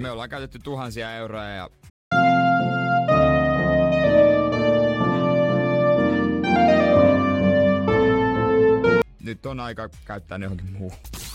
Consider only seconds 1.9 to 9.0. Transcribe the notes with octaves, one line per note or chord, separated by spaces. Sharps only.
C3 F3 A3 C4 F5
C3 F3 A3 C4
D2 D3 F3 C4 D#5
D2 D3 F3 C4
D#5
A#2 A3 D#4 D5
A#2 A3 D#4 D5
C3 F3 A3 D4 F4
C3 F3 A3 D4 F4
F2 D#3 G3 A#3 F4
F2 D#3 G3 A#3 F4 G5
F5
D#5
D5
G2 D3 G3 C4
G2 D3 G3 C4
A#1 A2 A3 C4 A4
A#1 A2 A3 C4
A#2 F3 A#4